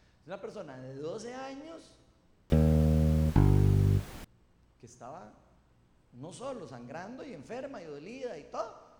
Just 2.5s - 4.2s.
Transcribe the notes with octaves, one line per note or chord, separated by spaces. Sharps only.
D#2
G1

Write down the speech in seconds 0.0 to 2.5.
Es una persona de 12 años